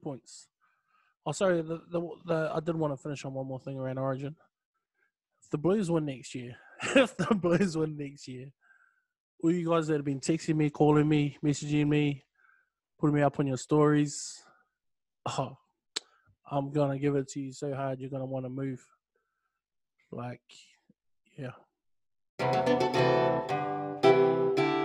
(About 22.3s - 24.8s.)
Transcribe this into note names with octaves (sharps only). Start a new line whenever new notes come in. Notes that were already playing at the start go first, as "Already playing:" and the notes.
E2 C3 E3 G3
F#3 A3
B3 D4
F#4 A4
D2 C3 E3 F#4 A4
G2 D3
D2 C3 E3 E4 G4
D3 E4 G4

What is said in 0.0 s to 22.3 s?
points. Oh, sorry. The, the, the I did want to finish on one more thing around Origin. If the Blues win next year, if the Blues win next year, all you guys that have been texting me, calling me, messaging me, putting me up on your stories, oh, I'm gonna give it to you so hard you're gonna want to move. Like, yeah,